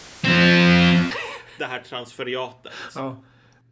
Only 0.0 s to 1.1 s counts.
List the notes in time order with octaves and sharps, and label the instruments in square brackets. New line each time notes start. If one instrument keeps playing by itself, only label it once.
[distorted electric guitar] F3 C4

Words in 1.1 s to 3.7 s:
det här transferiatet. Ja.